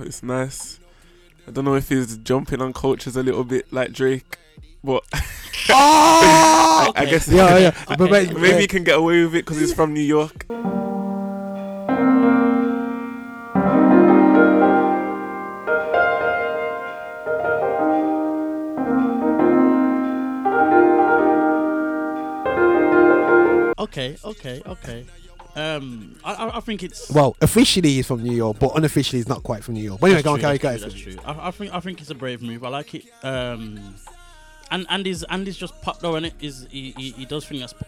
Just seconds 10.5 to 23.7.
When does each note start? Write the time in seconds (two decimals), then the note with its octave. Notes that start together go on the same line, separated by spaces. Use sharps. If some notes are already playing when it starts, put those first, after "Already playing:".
Already playing: A#3
10.64 G3
11.89 C4
11.97 A#3
12.23 A#3
13.55 G3 C4
13.66 C4
13.73 A#3 D#4
13.91 C4 F4
14.08 D#4 G4
14.34 F4 A#4
14.61 G4 C5
15.67 A#4 D#5
15.94 C5 F5
16.21 A#4 D#5
17.26 A#4 D#5
17.40 F5
17.44 A#4 D#5
17.61 G4 C5
17.79 D#4 G4
18.77 C4
18.86 A#3
19.21 A#3 D#4
19.39 C4 F4
20.45 G4
20.52 A#4
20.59 D#4 G4
20.71 F4 A#4
20.98 G4
21.08 A#4
21.18 D#4 G4
22.46 C5
22.57 F4 A#4
22.74 D#4 G4
22.92 F4 A#4
23.04 A#4
23.10 G4 C5
23.28 F4 A#4
23.45 F4 A#4